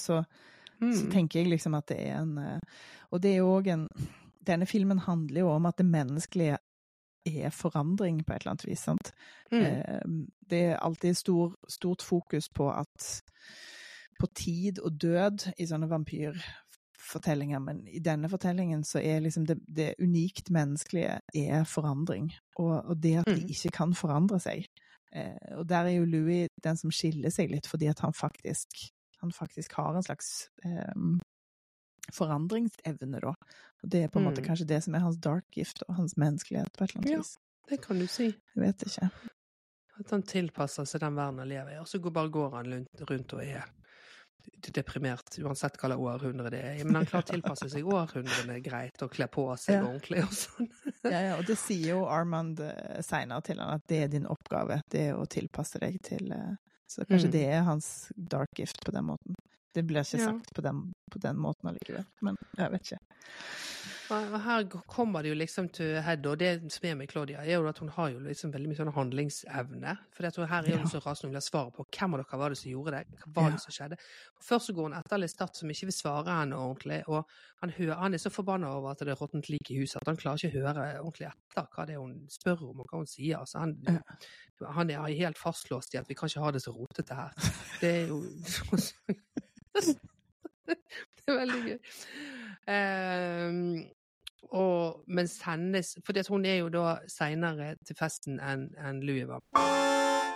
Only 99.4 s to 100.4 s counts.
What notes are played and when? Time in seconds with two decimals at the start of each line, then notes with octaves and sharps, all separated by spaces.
99.55 C4 C#4 F4 A4 C#6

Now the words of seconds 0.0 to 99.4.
Så, så Mm. tenker jeg liksom at det er en eh, Og det er jo òg en Denne filmen handler jo om at det menneskelige er forandring på et eller annet vis. sant? Mm. Eh, Det er alltid stor, stort fokus på at på tid og død i sånne vampyrfortellinger, men i denne fortellingen så er liksom det, det unikt menneskelige er forandring, og, og det at de Mm. ikke kan forandre seg. Eh, og der er jo Louis den som skiller seg litt, fordi at han faktisk, han faktisk har en slags eh, forandringsevne, da. Og det er på en måte Mm. kanskje det som er hans dark gift og hans menneskelighet, på et eller annet Ja. vis. Det kan du si. Jeg vet ikke. At han tilpasser seg den verden han lever i, og så går- bare går han rundt og er deprimert, uansett hva slags århundre det er. Men han klarer å tilpasse seg århundrene greit, og kle på seg Ja. ordentlig og sånn. Ja, ja, og det sier jo Armand seinere senere til han at det er din oppgave, det er å tilpasse deg til eh, Så kanskje Mm. det er hans dark gift på den måten. Det blir ikke Ja. sagt på den, på den måten allikevel, men jeg vet ikke. Og her kommer det jo liksom til head, og det som er med Claudia, er jo at hun har jo liksom veldig mye sånn handlingsevne. For her er Ja. hun så rasende, hun vil ha svaret på hvem av dere var det som gjorde det, hva var Ja. det som skjedde. Først så går hun etter Lestat som ikke vil svare henne ordentlig, og han, hører, han er så forbanna over at det er råttent lik i huset at han klarer ikke å høre ordentlig etter hva det er hun spør om og hva hun sier. Altså han, han er helt fastlåst i at vi kan ikke ha det så rotete her. Det er jo det er veldig gøy. Um, og, mens hennes For hun er jo da seinere til festen enn en Louie var.